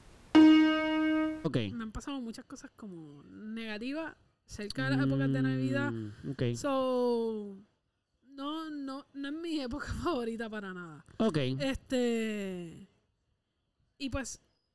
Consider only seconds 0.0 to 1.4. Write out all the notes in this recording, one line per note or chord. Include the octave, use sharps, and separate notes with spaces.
D#4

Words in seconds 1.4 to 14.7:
Ok. Me han pasado muchas cosas como negativas cerca de las épocas de Navidad. Mm. So, no, no, no es mi época favorita para nada. Ok. Este. Y pues,